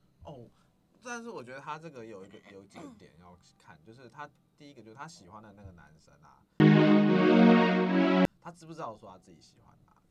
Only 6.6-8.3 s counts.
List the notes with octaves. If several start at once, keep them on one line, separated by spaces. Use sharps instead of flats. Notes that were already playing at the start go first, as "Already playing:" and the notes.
Already playing: D#3 G#3 D#4 F#4
F#3 A#3 D#4 F#4
F#3 C#4 E4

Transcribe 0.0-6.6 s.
哦。但是我觉得他这个有一个有几个点要看，就是他第一个就是他喜欢的那个男生啊，